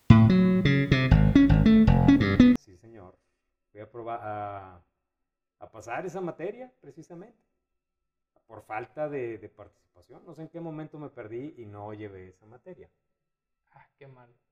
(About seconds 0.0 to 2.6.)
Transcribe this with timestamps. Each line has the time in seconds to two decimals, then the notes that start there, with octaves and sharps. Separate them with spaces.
0.10 A2
0.29 F#3
0.65 C#3
0.91 C3
1.11 G#1
1.35 C#4
1.49 G#1
1.66 A3
1.87 F1
2.08 C#4
2.20 G2
2.40 B3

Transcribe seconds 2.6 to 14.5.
Sí, señor. Fui a probar a, a pasar esa materia, precisamente por falta de, participación. No sé en qué momento me perdí y no llevé esa materia. Ah, qué mal.